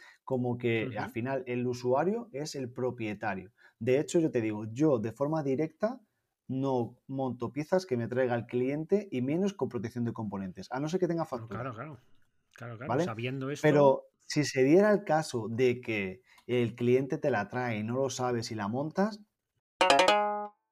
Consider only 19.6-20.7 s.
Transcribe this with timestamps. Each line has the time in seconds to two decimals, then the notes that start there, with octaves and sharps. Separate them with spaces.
19.81 F#3
19.90 C#3
19.99 F#3
20.08 G#3